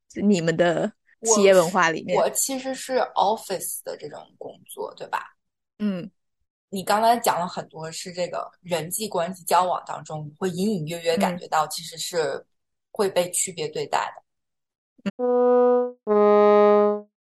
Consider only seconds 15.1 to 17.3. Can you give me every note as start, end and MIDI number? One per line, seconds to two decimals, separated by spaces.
15.20 15.86 59
16.08 16.96 56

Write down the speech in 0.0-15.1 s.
你们的 企业文化里面，我其实是 office 的这种工作，对吧？嗯。你刚才讲了很多，是这个人际关系交往当中，会隐隐约约感觉到其实是会被区别对待的。